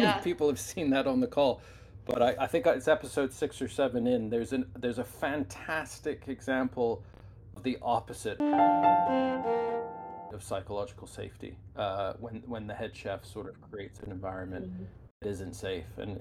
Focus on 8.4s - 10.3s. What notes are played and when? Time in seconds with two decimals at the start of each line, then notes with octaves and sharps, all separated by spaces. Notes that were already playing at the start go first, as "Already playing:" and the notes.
Already playing: D4
8.53 G5
8.58 F5 A5
8.83 F5 A5
9.08 C4
9.45 A#3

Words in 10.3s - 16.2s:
of psychological safety uh, when when the head chef sort of creates an environment mm-hmm. that isn't safe and